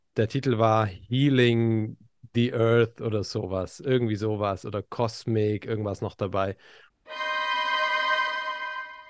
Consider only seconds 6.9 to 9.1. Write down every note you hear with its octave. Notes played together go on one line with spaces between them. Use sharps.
D#5 B5 C6 G6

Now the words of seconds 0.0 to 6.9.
der Titel war Healing the Earth oder sowas, irgendwie sowas oder Cosmic, irgendwas noch dabei.